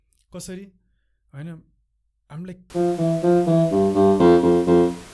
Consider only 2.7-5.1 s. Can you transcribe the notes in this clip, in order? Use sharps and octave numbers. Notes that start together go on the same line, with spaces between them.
F3
E3
F3
E3
G2
G2
F2
F2
F2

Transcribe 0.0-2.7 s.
कसरी? होइन हामीलाई